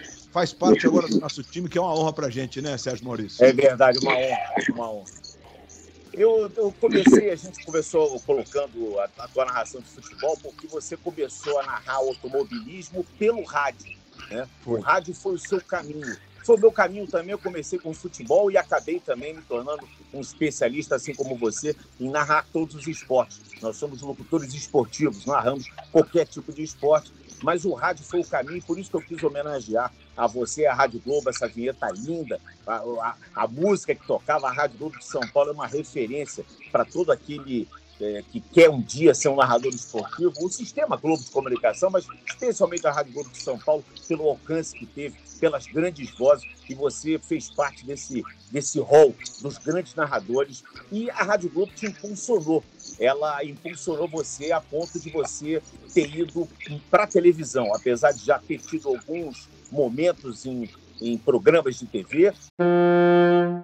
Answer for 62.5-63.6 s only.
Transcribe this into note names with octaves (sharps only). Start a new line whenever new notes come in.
F3